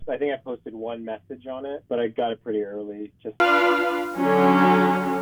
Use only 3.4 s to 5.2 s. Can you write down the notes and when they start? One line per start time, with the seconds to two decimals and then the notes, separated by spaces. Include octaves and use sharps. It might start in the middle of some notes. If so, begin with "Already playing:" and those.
Already playing: D4 F4 B4 F5
4.18 D3 F#3 C#4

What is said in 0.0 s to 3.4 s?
I think I posted one message on it, but I got it pretty early just